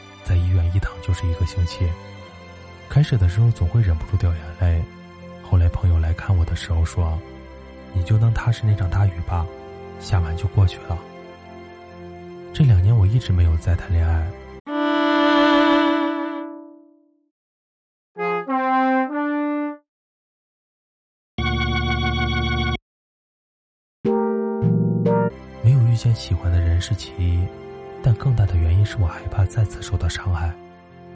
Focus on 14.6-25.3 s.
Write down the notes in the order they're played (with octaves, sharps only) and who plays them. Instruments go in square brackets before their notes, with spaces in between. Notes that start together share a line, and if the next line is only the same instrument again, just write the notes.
[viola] D4 E4
[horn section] F3 G#4
C4
D4
[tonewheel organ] D2 A#2 F#5 C#6
[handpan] A3 G4 A#4
A#2 E3 F#3
F#3 A#4 D5